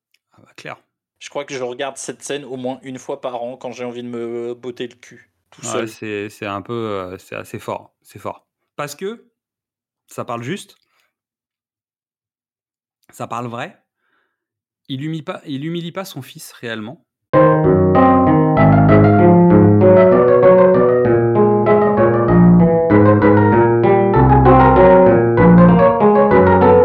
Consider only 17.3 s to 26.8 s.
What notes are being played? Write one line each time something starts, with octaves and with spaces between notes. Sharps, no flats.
D#3 C5
F#2
C4 D#5
D#3
G#1 E5
F5
G#2 E5
F5
F3
G#2
F#3
E5
B2 D5
C#5
F#3 C#5
C5
B2 D5
D#5
A#2
G#3
G#3 E5
D#5
A#2 C#5
D5
A#1 D#5
E3
G#2 B4
C5
G#2 B4
A#4
A#2
G3
C2 A4
G#4
C4 F#4
A#4
F#3 A#4
A#2
A#1 B4
C5
A#3
C#5
G#3
C#5
F#2 B4
A#4
B3 A4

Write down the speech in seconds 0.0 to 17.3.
Ah bah, clair. Je crois que je regarde cette scène au moins une fois par an quand j'ai envie de me botter le cul. Tout Ouais, c'est, un peu, euh, c'est assez fort, c'est fort. Parce que ça parle juste, ça parle vrai. Il humilie pas, il humilie pas son fils réellement.